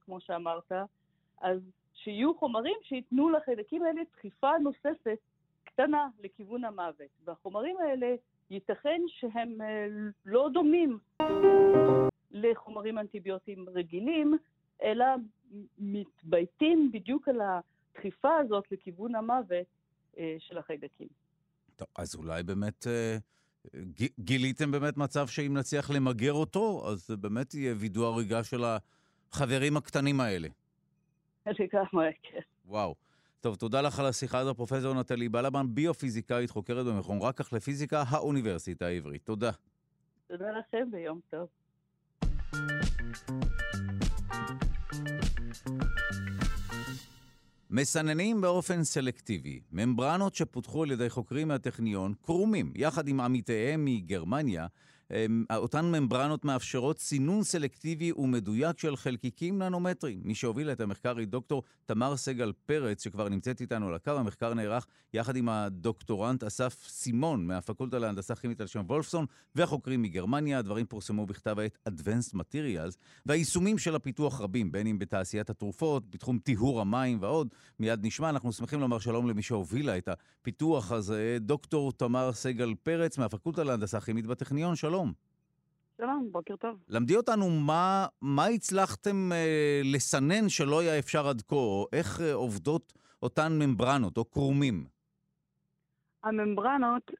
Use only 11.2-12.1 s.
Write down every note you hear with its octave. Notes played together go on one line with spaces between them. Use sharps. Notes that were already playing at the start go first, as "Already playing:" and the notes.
Already playing: D#4 A#5
G3
G3 G4
G3
C3 D#4
C3